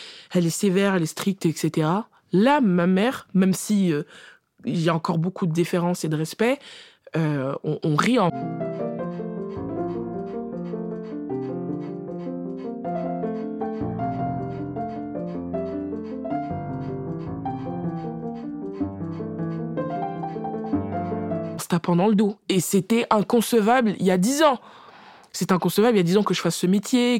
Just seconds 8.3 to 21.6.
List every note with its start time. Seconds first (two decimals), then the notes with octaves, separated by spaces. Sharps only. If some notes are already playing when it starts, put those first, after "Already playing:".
Already playing: C3 A3 F5
8.42 E3
8.60 G3 E5
8.79 A#3 D5
8.99 F3 C5
9.19 A3
9.37 G3
9.56 A1
9.69 E4
9.76 F3 F4
9.95 A#3
10.14 G3
10.33 A#3
10.52 F3
10.73 A3
10.91 A3
11.11 D4
11.29 C3 G4
11.49 F3
11.68 D3
11.87 G3
12.08 F3
12.26 C4
12.45 G3
12.64 A#3
12.84 F3 F5
12.95 E5
13.03 C4 F5
13.23 A3
13.41 D4
13.61 A3 G5
13.80 A#1
13.99 C3 F5
14.19 F1 F5
14.38 G3
14.58 D4
14.76 A3 F5
14.95 D4
15.15 F3 D5
15.34 F2
15.53 G3 E5
15.72 D4
15.92 A3
16.11 C4
16.24 E5
16.30 D3 F5
16.50 G1
16.69 C3
16.88 G3
17.07 E3
17.27 A1
17.45 C3 G5
17.66 F3
17.84 E3
18.04 A#3
18.22 A#3
18.43 D4
18.62 G3
18.80 G2
19.00 E3
19.19 A3
19.39 E3
19.58 A#3
19.76 D3 C5
19.90 F5
19.96 G3
20.02 G5
20.15 E3
20.23 G5
20.35 A3
20.44 G5
20.53 A3
20.64 G5
20.73 G2
20.92 F3 F5
21.11 A3
21.30 E3 E5